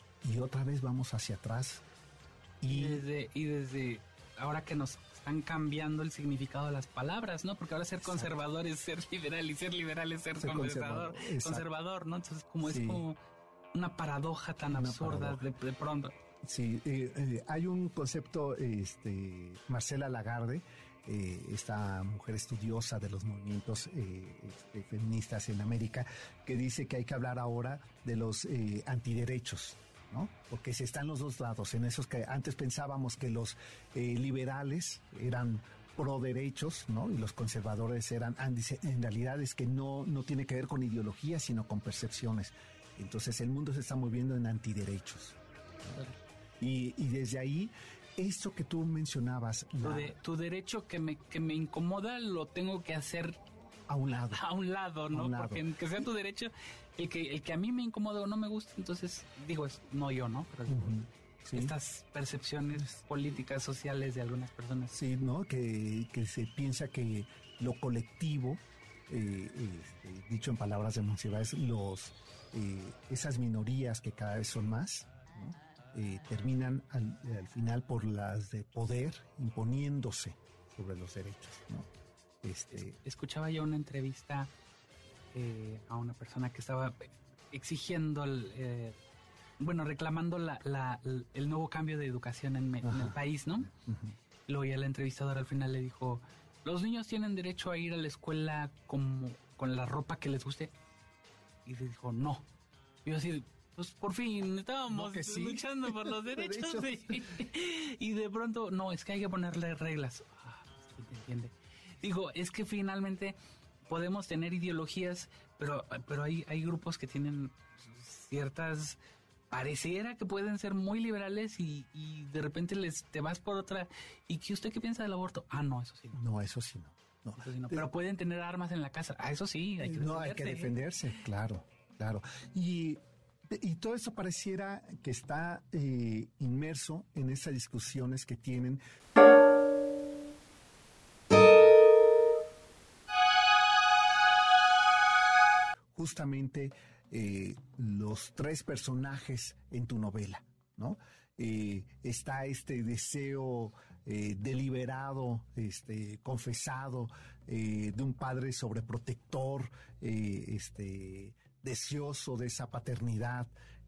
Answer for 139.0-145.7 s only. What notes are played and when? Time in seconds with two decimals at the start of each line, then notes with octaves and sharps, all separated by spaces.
139.16 D4 A#4 C#5 F#5
141.30 A4 A#4 D#5
143.06 F#5 G#5 D#6 F#6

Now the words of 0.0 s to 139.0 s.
y otra vez vamos hacia atrás. Y, desde, y desde ahora que nos están cambiando el significado de las palabras, ¿no? Porque ahora ser conservador es ser liberal y ser liberal es ser, conservador, conservador, ¿no? Entonces como es como una paradoja tan absurda de, pronto. Sí, eh, eh, hay un concepto, este, Marcela Lagarde, eh, esta mujer estudiosa de los movimientos este, feministas en América, que dice que hay que hablar ahora de los antiderechos. ¿No? Porque se están los dos lados, en esos que antes pensábamos que los eh, liberales eran pro derechos, ¿no? Y los conservadores eran, en realidad es que no, no tiene que ver con ideología, sino con percepciones. Entonces el mundo se está moviendo en antiderechos. Y, y desde ahí, esto que tú mencionabas... Tu, derecho que me, que me incomoda lo tengo que hacer a un lado. A un lado, ¿no? Porque que sea tu derecho, el que, el que a mí me incomoda o no me gusta, entonces digo, es no yo, ¿no? Pero estas percepciones políticas, sociales de algunas personas. Sí, ¿no? Que, se piensa que lo colectivo, eh, este, dicho en palabras de Monsiváis, los, eh, esas minorías que cada vez son más, eh, terminan al, al, final por las de poder imponiéndose sobre los derechos, ¿no? Este, escuchaba yo una entrevista eh, a una persona que estaba exigiendo, el, eh, bueno, reclamando la, el nuevo cambio de educación en, el país, ¿no? Luego ya la entrevistadora al final le dijo, los niños tienen derecho a ir a la escuela como, con la ropa que les guste. Y le dijo, no. Y yo así, pues por fin estábamos luchando por los derechos. y, de pronto, no, es que hay que ponerle reglas. Ah, entiende. Digo, es que finalmente podemos tener ideologías, pero, pero hay, hay grupos que tienen ciertas pareciera que pueden ser muy liberales y, de repente les te vas por otra. Y que usted qué piensa del aborto ah no eso sí no, no eso sí no, pero pueden tener armas en la casa. Ah eso sí hay que no hay que defenderse claro claro. Y y todo eso pareciera que está eh, inmerso en esas discusiones que tienen